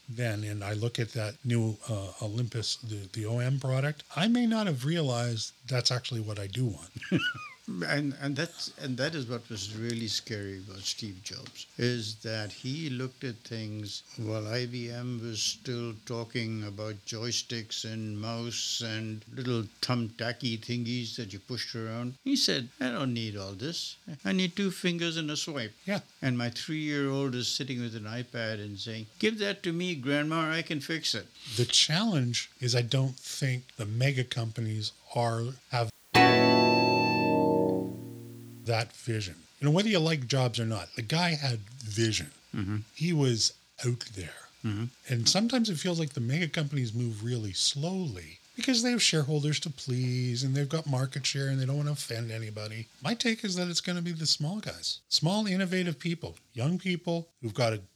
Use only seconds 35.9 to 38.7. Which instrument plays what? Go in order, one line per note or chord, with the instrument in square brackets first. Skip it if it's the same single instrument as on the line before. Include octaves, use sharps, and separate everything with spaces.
[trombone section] F#2 D#3 [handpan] A#2 C#4 [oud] E4 F#4 B4 [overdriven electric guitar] A5